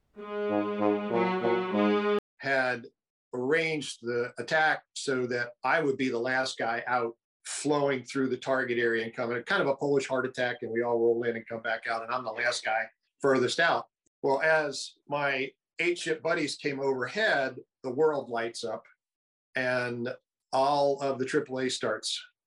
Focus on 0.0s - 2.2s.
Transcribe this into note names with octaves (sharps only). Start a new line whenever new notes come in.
G#3
G#2
G#2
A#2 F#3
A#2 F#3
G#2 G#3